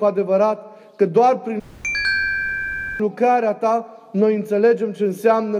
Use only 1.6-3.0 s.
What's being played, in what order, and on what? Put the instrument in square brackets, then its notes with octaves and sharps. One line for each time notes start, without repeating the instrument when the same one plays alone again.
[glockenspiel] D7
G#6
G6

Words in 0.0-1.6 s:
adevărat, că doar prin